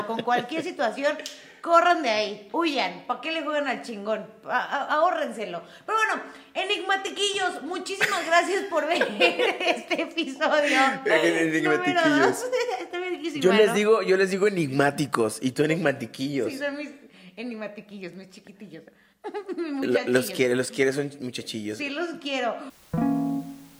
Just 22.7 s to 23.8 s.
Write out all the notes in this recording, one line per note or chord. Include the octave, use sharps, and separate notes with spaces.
E3 A#3 C#4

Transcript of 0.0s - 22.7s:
o con cualquier situación, corran de ahí, huyan. ¿Para qué le juegan al chingón? A- a- ahórrenselo. Pero bueno, enigmatiquillos, muchísimas gracias por ver este episodio. Enigmatiquillos. Está Yo les digo, yo les digo enigmáticos y tú enigmatiquillos. Sí, son mis enigmatiquillos, mis chiquitillos. Los quiere, los quiere, son muchachillos. Sí, los quiero.